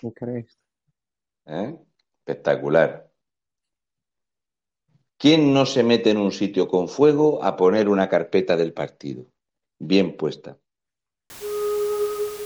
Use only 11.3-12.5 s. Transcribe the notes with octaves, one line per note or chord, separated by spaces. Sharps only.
G#4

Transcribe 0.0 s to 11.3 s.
¿Eh? Espectacular. ¿Quién no se mete en un sitio con fuego a poner una carpeta del partido? Bien puesta.